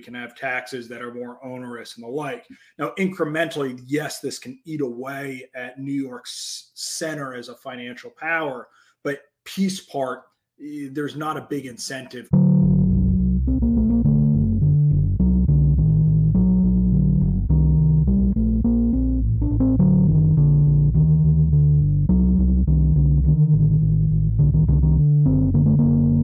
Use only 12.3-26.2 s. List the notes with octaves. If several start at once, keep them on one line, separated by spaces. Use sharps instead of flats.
D3 F#3
G1
C2
C2
A#1 C4
A#3
A#1 A3
A#3
D3 A3
F#1
D3
F#1
C2 F#3
C2 D3
A1 D#3
A1
A#1 F#3
A#1
D3
G1
C2 D#3
C2
A#1 G3
A#1 A3
A#1 A#3
A#1 C4
A1
D4
A1
C4
D3 F#3
F#1 D#3
A#1 D3
A#1
D2 D#3
D2
D3
G1
C2 F#3
C2
C2 D#3
C2 D3
D3 D#3
A1
A1
A1
C2 D3
D#3
C2 D3
D#3
D3
F#1 C4
D3 A#3
A3
F#1 A#3